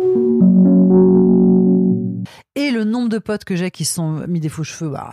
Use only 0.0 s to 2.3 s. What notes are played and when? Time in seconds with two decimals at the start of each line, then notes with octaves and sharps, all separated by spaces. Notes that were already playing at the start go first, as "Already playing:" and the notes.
Already playing: F#4
0.15 A#3
0.41 F#3
0.65 C#4
0.90 F#4
1.16 A#3
1.41 F#3
1.66 C#4
1.91 A#2